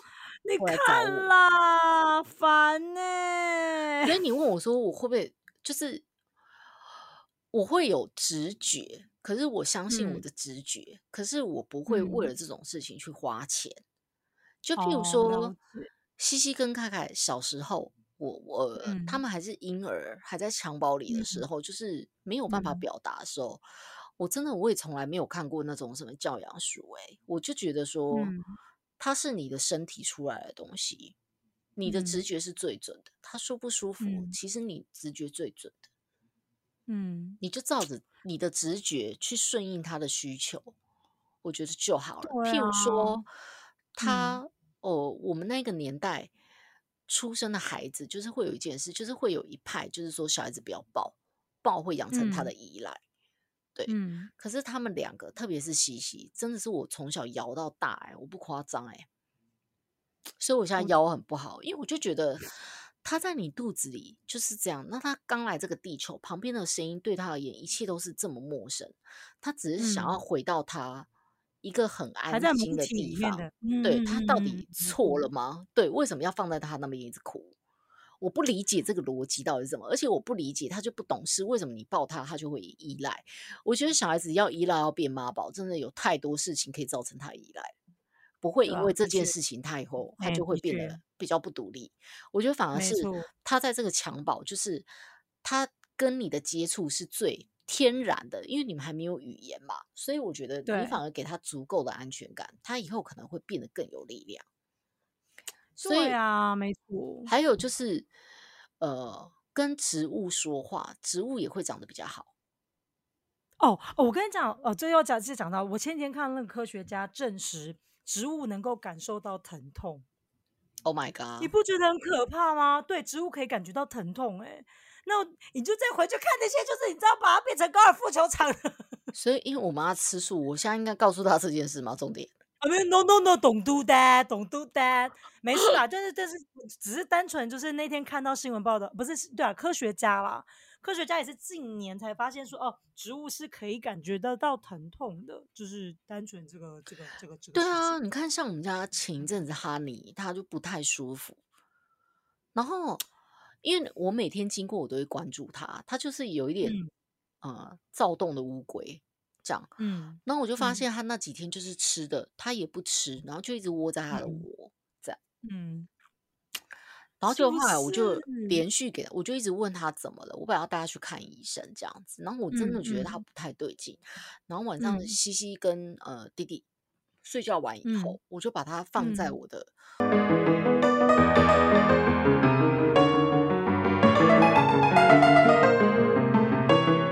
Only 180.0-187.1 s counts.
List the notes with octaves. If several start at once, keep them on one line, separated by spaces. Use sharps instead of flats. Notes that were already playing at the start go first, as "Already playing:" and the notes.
Already playing: G#2 B3 D5
G#3
E3
E3
B3
B3 D5
B3
D#5
E2
E2 D5
D#5
B3
G#3 D5
E2 C5
E2
C#3
C3
D#3
D#3
D3 C#5
D3
D3
F#3
G2
G2
A2 C#5
D5
E3
E5
E3 G#5
C#3 A5
A5
C#3
G#5
F#3
F5
D3 E5
D3 F5
E5
A#3 D#5
A#2 C5
G#3
A#2
C3
A3
C3
E3 C#5
E3